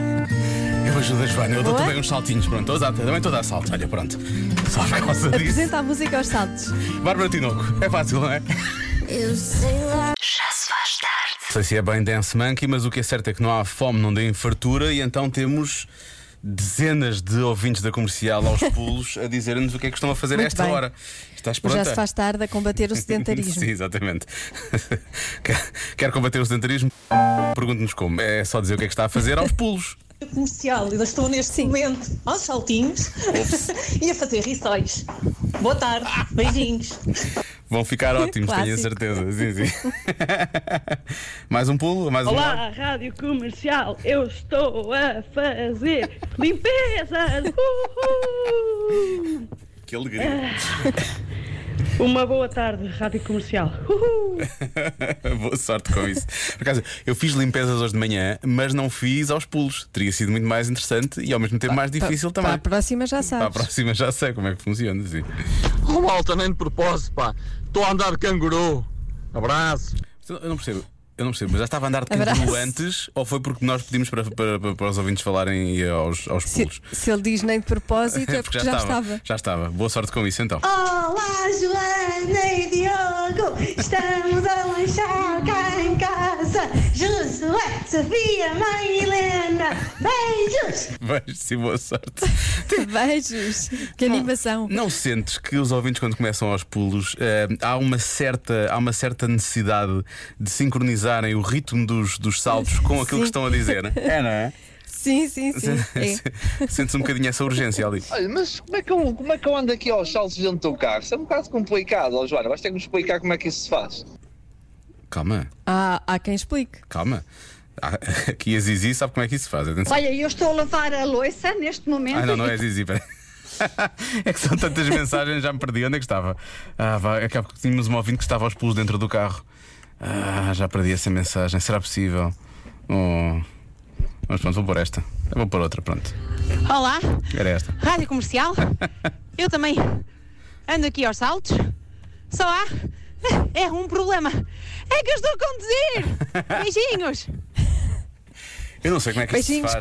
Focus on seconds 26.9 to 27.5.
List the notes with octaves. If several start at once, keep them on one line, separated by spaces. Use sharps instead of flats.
A#2 G5
D4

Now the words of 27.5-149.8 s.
Pergunte-nos como. É só dizer o que é que está a fazer aos pulos. Comercial, ainda estou neste Sim. momento aos saltinhos e a fazer rissóis. Boa tarde, beijinhos. Vão ficar ótimos, tenho a certeza. Sim, sim. mais um pulo? Mais um Olá, Rádio Comercial, eu estou a fazer limpezas. Uhul! Que alegria. Uma boa tarde, Rádio Comercial. Uhul! Boa sorte com isso. Por acaso, eu fiz limpezas hoje de manhã, mas não fiz aos pulos. Teria sido muito mais interessante e ao mesmo tempo mais difícil Para também. a próxima já Para a sabes. próxima já sei como é que funciona. Sim. Oh, malta, nem de propósito, pá. Estou a andar de canguru. Abraço. Eu não percebo. Eu não percebo, mas já estava a andar de Abraço. canguru antes ou foi porque nós pedimos para, para, para, para os ouvintes falarem aos, aos Se, pulos? se ele diz nem de propósito, é porque já, estava. Já estava. Boa sorte com isso então. Olá, Joana e Diogo, estamos a lanchar cá. Josué, Sofia, mãe Helena, beijos. Beijo, sim, boa sorte. Beijos. Que animação. Não sentes que os ouvintes, quando começam aos pulos, eh, há, uma certa, há uma certa necessidade de sincronizarem o ritmo dos, dos saltos com aquilo Sim. que estão a dizer? É, não é? Sim, sim, sim. É. Sentes um bocadinho essa urgência ali. Olha, mas como é, que eu, como é que eu ando aqui aos saltos dentro do carro? Isso é um bocado complicado, ó Joana. Vais ter que me explicar como é que isso se faz. Calma, Há, há quem explique. calma. Ah, Aqui a Zizi sabe como é que isso se faz. Atenção. Olha, eu estou a lavar a louça neste momento. Ah, não, não é Zizi, peraí. É que são tantas mensagens, já me perdi. Onde é que estava? Ah, vá, é que tínhamos uma ouvinte que estava aos pulos dentro do carro. Ah, já perdi essa mensagem. Será possível? Oh. Mas pronto, vou pôr esta. Eu vou pôr outra, pronto. Olá, Era esta. Rádio Comercial. Eu também ando aqui aos saltos. Só há é um problema. É que eu estou a conduzir. Beijinhos. Eu não sei como é que isso se Beijinhos, faz.